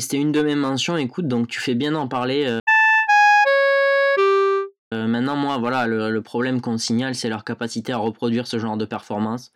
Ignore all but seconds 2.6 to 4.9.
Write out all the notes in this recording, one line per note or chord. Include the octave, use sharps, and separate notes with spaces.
A5
G#5
C#5
G4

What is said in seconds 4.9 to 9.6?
maintenant moi voilà le, problème qu'on signale c'est leur capacité à reproduire ce genre de performance